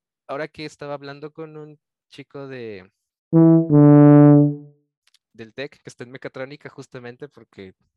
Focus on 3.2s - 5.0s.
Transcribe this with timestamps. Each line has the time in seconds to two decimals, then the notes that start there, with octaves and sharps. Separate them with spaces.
3.33 E3
3.71 D3